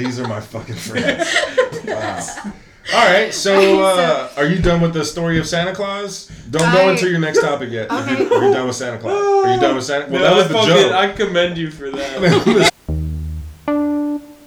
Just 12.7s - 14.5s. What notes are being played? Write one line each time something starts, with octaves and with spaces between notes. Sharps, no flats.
D#2
D4